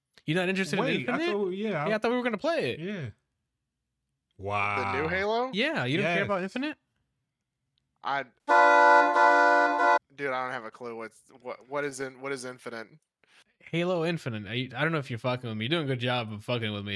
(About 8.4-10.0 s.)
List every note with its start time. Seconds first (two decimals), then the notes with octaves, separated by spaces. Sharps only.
8.48 D4 F4 B4
9.14 D4 F4 B4
9.79 D4 F4 B4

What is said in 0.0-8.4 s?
You're not interested in Wait, Infinite? I thought, eh? yeah, yeah, I thought we were gonna play it. yeah. Wow. The new Halo? Yeah, you don't care Yes. about Infinite? I